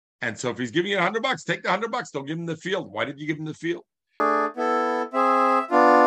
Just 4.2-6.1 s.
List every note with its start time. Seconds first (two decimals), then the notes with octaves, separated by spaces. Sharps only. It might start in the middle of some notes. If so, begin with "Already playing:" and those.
Already playing: A3 D4 G#4
4.57 B3 E4 A4
5.13 C4 G#4 E5
5.70 B3 D4 F4